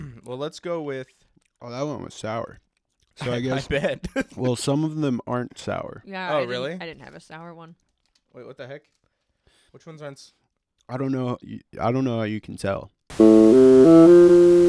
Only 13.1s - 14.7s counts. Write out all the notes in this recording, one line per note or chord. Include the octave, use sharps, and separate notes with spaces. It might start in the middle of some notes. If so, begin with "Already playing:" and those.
A2
C3
E3
F3
F3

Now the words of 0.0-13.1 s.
well, let's go with. Oh, that one was sour. So I guess. I bet. well, some of them aren't sour. Yeah. Oh, I didn't- really? I didn't have a sour one. Wait, what the heck? Which one's on? I don't know. I don't know how you can tell.